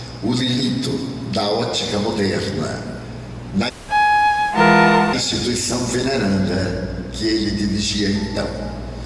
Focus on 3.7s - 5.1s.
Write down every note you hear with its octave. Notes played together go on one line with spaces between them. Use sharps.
G#5
E3 G#3 F4 A#4 F#5 A5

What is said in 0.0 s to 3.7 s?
o Lilito da ótica moderna, na